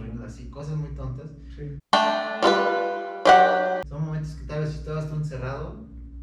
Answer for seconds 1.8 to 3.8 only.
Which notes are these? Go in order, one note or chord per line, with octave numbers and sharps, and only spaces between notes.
A3 D4 G5
G3 F4 A4 B4
F#3 G4 F#5